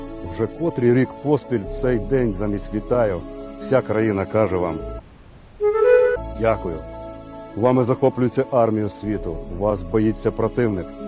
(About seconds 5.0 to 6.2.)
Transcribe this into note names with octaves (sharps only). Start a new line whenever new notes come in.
G#4
A4
B4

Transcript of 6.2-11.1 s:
дякую. Вами захоплюється армія світу, вас боїться противник.